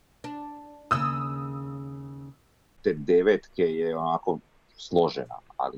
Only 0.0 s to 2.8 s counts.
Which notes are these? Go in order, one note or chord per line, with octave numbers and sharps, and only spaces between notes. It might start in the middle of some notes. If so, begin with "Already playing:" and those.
D4
D#2 C#3 D#6 E6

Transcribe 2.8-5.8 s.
te devetke je onako složena, ali